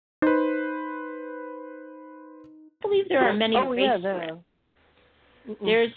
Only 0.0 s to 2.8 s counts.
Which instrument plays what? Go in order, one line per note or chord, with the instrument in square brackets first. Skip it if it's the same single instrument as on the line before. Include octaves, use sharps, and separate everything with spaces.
[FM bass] D#4 [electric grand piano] B4 C5